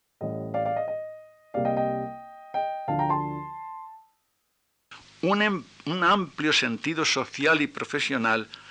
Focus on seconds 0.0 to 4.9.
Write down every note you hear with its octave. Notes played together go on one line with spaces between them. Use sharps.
A1 A2 G3 D#5
D5 F5
D5 F5
D#5
D#5
C2 C3 G3 A#3 D5 F5
D#5 G5
D#5 G5
D#5 G5
D2 D3 F3 F5 A5
G5 A#5
A5 C6